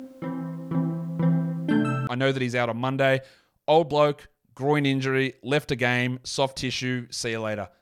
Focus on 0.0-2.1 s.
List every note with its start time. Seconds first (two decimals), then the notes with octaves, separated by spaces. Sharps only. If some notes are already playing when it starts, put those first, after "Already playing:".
Already playing: C4
0.22 E3 C4
0.71 E3 C4
1.19 E3 C4
1.68 C3 A3 D4 G6
1.85 E6